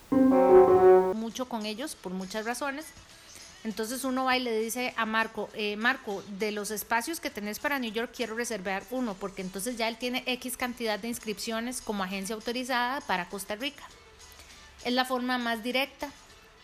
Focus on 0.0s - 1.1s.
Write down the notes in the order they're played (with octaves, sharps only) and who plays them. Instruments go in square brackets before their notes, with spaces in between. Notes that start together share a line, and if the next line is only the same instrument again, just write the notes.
[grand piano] C4
[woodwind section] F#3 C4
[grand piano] F#4
[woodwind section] F#3 [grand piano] F#4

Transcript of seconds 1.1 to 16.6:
mucho con ellos por muchas razones. Entonces uno va y le dice a Marco, eh, Marco, de los espacios que tenés para New York quiero reservar uno, porque entonces ya él tiene X cantidad de inscripciones como agencia autorizada para Costa Rica. Es la forma más directa